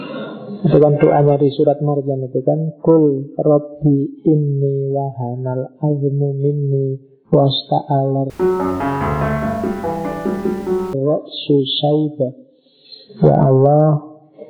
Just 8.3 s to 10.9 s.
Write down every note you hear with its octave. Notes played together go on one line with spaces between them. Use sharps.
F#3
F#2
C#3
D2
A3
G2
G3
E3
D4
G3
G3
F#3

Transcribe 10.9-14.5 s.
ra'su saiba Ya Allah